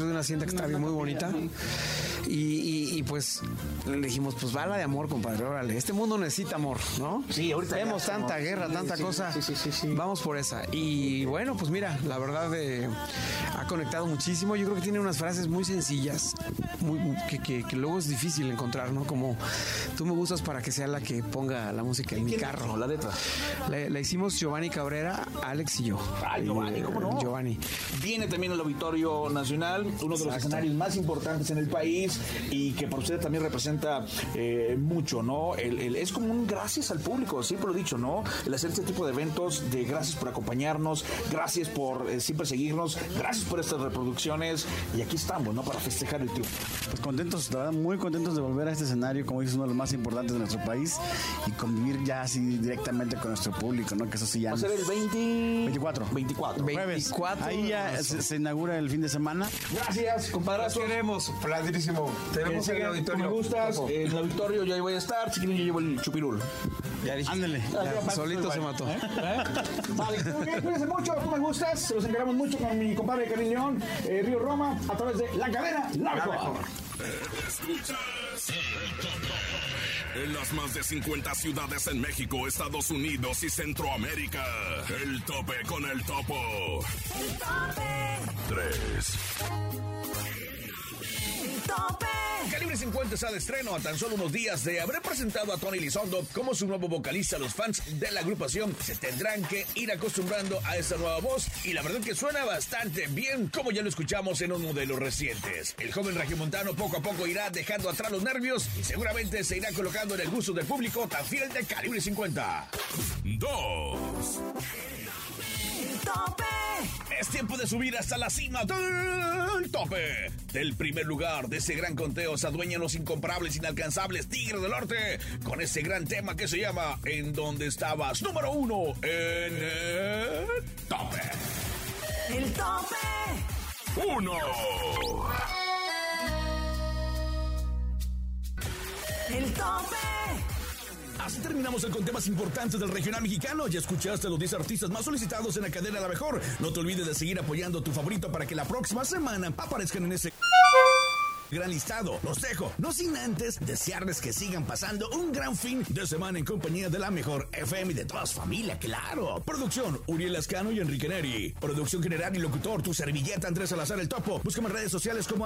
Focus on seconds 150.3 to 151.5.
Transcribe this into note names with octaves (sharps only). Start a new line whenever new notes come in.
F6
F#5
D6
C5
D6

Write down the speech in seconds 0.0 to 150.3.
de una hacienda que está bien muy bonita. Y, y- y, pues le dijimos, pues va la de amor, compadre. Órale, este mundo necesita amor, ¿no? Sí, ahorita Vemos ya, guerra, tanta sí, cosa. sí, sí. Vamos por esa. Y bueno, pues mira, la verdad eh, ha conectado muchísimo. Yo creo que tiene unas frases muy sencillas, muy, que, que- que luego es difícil encontrar, ¿no? Como tú me gustas para que sea la que ponga la música en mi carro. La letra. La, la hicimos Giovanni Cabrera, Alex y yo. Ay, Giovanni, ¿cómo no? Giovanni. Viene también el Auditorio Nacional, uno de los escenarios más importantes en el país y que por usted también representa eh, mucho, ¿no? El- el- es como un gracias al público, siempre lo he dicho, ¿no? El hacer este tipo de eventos, de gracias por acompañarnos, gracias por eh, siempre seguirnos, gracias por estas reproducciones y aquí estamos, ¿no? Para festejar el triunfo. Pues contentos, la verdad, muy contentos de volver a este escenario, como dices, uno de los más importantes de nuestro país y convivir ya así directamente con nuestro público, ¿no? Que eso sí ya. Va a ser el 20... 24. 24. Jueves. 24 Ahí ya se, se inaugura el fin de semana. Gracias, compadrazos. queremos, padrísimo. Tenemos el Tú me gustas, en el auditorio ya voy a estar, si quieren yo llevo el chupirul. Ya dije, Ándale. ya, solito se mató. ¿Eh? Vale, muy bien, cuídense mucho, tú me gustas, se los encargamos mucho con mi compadre Karim León, eh, Río Roma, a través de La Cadena, La Mejor. Escuchas el tope. En las más de 50 ciudades en México, Estados Unidos y Centroamérica. El tope con el topo. El tope. 3. El tope. Calibre 50 está de estreno a tan solo unos días de haber presentado a Tony Lizondo como su nuevo vocalista. Los fans de la agrupación se tendrán que ir acostumbrando a esta nueva voz y la verdad que suena bastante bien como ya lo escuchamos en uno de los recientes. El joven regiomontano poco a poco irá dejando atrás los nervios y seguramente se irá colocando en el gusto del público tan fiel de Calibre 50. 2. El tope. Es tiempo de subir hasta la cima del tope. Del primer lugar de ese gran conteo se adueñan los incomparables, inalcanzables Tigres del Norte con ese gran tema que se llama En donde estabas número uno en el tope. El tope. 1. El tope. Así terminamos el conteo más importante del regional mexicano. Ya escuchaste a los 10 artistas más solicitados en la cadena La Mejor. No te olvides de seguir apoyando a tu favorito para que la próxima semana aparezcan en ese